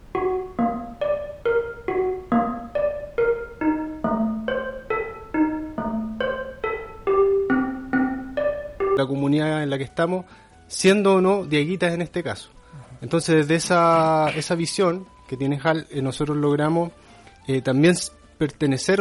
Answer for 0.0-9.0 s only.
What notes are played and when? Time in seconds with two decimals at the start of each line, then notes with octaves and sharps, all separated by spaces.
0.15 F#4
0.59 A#3
1.01 D5
1.46 A#4
1.88 F#4
2.32 A#3
2.75 D5
3.18 A#4
3.61 D#4
4.04 A3
4.48 C5
4.90 A4
5.34 D#4
5.78 A3
6.21 C5
6.64 A4
7.07 G4
7.50 C4
7.93 C4
8.37 D5
8.80 G4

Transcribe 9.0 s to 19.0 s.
la comunidad en la que estamos, siendo o no dieguitas en este caso. Entonces, desde esa, esa visión que tiene Hal, eh, nosotros logramos eh, también pertenecer